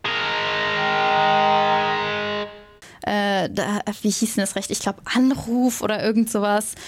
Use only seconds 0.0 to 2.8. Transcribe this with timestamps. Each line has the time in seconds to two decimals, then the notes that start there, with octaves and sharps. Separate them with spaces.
0.05 G#3 A#4
0.75 D#3